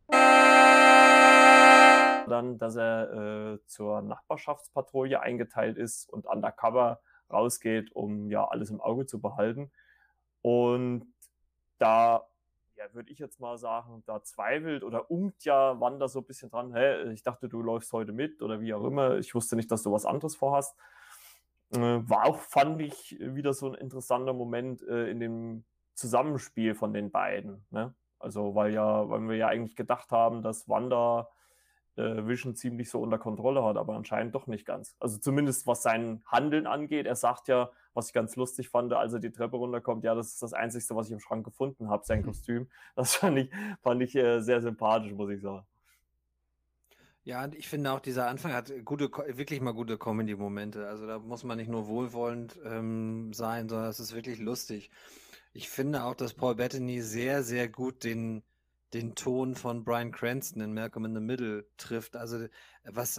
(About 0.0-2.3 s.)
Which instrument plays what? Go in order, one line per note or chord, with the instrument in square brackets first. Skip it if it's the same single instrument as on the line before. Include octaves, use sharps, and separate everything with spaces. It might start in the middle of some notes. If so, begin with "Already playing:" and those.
[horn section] C4 D4 F4 D#5 G5